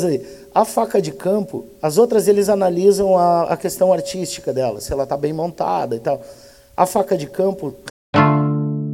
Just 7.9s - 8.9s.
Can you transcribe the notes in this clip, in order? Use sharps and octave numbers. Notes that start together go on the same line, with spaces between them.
D3 A3 F4